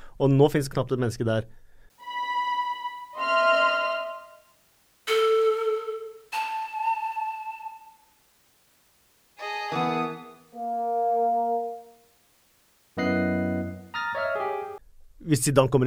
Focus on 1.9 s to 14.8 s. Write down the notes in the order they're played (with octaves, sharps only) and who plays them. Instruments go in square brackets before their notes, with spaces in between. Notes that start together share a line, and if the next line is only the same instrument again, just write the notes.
[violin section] B5
D#5 E5 C6 F6
[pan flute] A4
A5
[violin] G#4 A5 [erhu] D#5
[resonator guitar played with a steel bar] E3 B3 [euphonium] A#4 [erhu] D#6
[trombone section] A#3
[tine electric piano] F#2 B3 E4 D#5 F#6 C7
A#5 D#6 F6 A6 A#6
C#5 D#5 E5 F6
G4 G#4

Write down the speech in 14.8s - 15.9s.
Hvis Zidane kommer